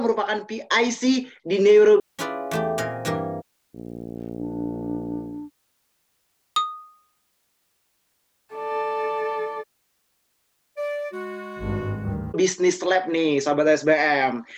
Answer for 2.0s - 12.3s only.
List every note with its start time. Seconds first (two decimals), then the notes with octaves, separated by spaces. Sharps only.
2.19 C#4 E4 F4 G#4 B4 D5
2.51 E2 A3 G4
2.78 A#2 C4 D#5 F5 G#5
3.05 G2 E3 G3 A#3 A#4
3.75 A#1
4.39 D4
6.56 D#6
8.54 A4 D5
10.77 D5
11.12 G#3 F#4
11.59 G#1 G2
12.02 D2 G2 D#3